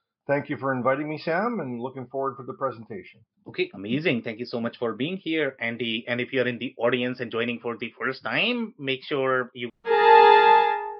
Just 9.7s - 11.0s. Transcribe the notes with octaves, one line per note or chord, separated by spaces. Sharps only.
G#4 A#4 A5